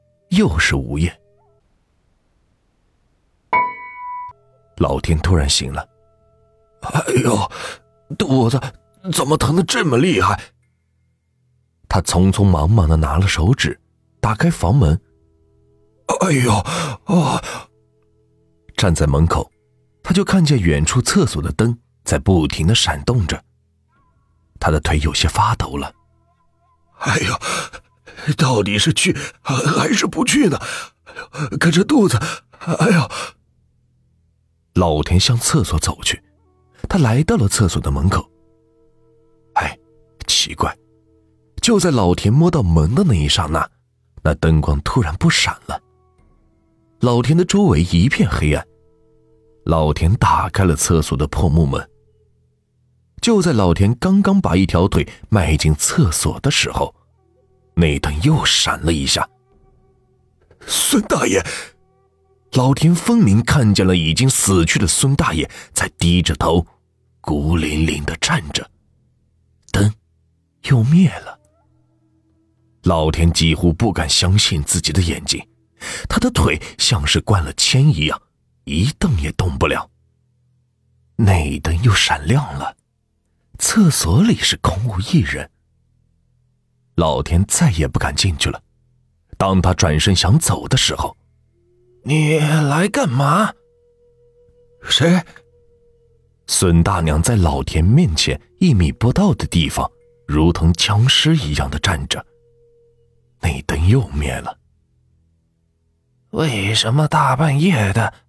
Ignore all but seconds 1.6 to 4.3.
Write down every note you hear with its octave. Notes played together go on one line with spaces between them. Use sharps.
B5 C#7